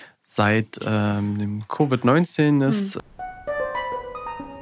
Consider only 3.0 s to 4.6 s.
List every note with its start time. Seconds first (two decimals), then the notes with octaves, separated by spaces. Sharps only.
3.19 F#5
3.47 D5
3.60 C5
3.75 B5
3.92 B4
4.15 D#6
4.27 A#5
4.40 C#4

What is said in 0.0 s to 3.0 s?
seit ähm, dem Covid-19 ist.